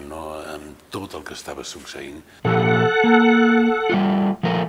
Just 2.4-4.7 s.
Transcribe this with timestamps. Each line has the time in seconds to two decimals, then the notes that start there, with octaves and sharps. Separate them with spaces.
2.45 A#2 F3 G4 A4 F#5
3.04 A#3
3.90 G3 A3 F4
4.43 F3 A3 A#4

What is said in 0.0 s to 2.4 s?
no? amb tot el que estava succeint